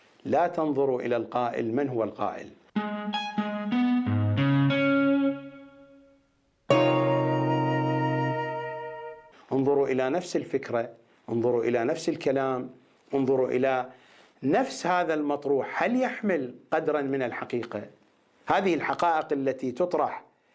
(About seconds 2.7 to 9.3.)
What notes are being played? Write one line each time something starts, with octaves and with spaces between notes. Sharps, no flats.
G#3
G#5
G#3
B3
G#2
C#3
C#4
C3 D#4 F4 A#4 C#5 D#5 A#5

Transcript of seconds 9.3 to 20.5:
انظروا إلى نفس الفكرة انظروا إلى نفس الكلام انظروا إلى نفس هذا المطروح هل يحمل قدرا من الحقيقة؟ هذه الحقائق التي تطرح